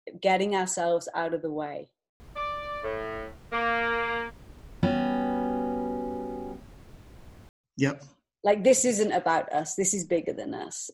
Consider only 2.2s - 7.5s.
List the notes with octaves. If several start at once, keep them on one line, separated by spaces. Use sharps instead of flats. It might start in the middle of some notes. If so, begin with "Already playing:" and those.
D5
A2
A#3
G3 B3 C#4 F#4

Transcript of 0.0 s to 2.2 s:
getting ourselves out of the way.